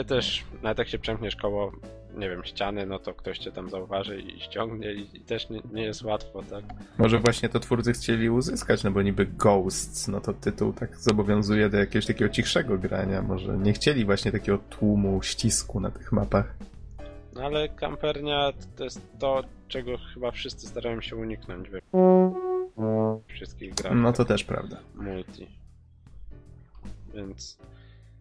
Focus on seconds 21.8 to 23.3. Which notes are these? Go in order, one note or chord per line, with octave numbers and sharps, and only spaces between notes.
F#3
F#4
A2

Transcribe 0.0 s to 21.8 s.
też, nawet jak się przemkniesz koło nie wiem, ściany, no to ktoś cię tam zauważy i ściągnie i, i też nie, nie, jest łatwo, tak? Może właśnie to twórcy chcieli uzyskać, no bo niby Ghosts, no to tytuł tak zobowiązuje do jakiegoś takiego cichszego grania, może nie chcieli właśnie takiego tłumu, ścisku na tych mapach. No ale kampernia to jest to, czego chyba wszyscy starają się uniknąć we